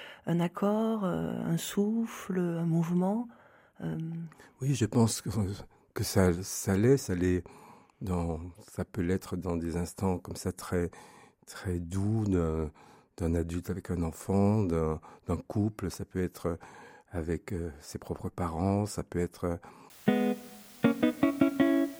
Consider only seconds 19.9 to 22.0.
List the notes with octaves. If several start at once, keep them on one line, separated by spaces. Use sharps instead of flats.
G#3 B3
A#3 C#4
B3 D#4
C#4 E4
C#4 E4
C#4 E4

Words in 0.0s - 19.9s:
un accord, euh, un souffle, un mouvement. Euh... Oui, je pense que, ça, ça l'est, ça dans, ça peut l'être dans des instants comme ça très, très doux. D'un adulte avec un enfant, d'un couple, ça peut être avec euh, ses propres parents, ça peut être